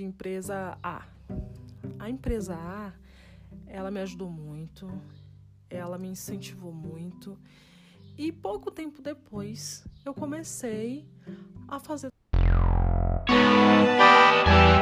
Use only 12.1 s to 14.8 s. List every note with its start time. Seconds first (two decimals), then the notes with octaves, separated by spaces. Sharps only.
12.33 F1
13.29 G#2 B3 B4 C#5 A5
13.99 G4 D5 D#5 G5 B5
14.46 E2 G3 G4 B4 E5 G#5 A5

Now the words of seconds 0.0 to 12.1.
empresa A. A empresa A, ela me ajudou muito, ela me incentivou muito. E pouco tempo depois, eu comecei a fazer